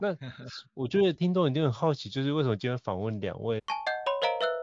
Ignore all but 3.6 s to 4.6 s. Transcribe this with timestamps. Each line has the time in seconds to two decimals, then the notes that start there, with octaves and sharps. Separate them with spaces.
3.68 G#5 A5 C#6
3.87 D#5 F#5 G6
4.06 C#5 B5 C6
4.22 A#4 C5 D#5 F5 A#5 D7
4.41 B4 E5 E6 F#6